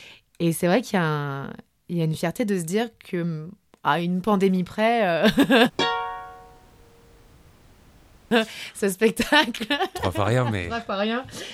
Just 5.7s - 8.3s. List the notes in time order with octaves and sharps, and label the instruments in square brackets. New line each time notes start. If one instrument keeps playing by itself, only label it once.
[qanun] A#4 C#5 F#5 A#5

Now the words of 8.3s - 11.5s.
ce spectacle, trois fois rien, mais pas rien,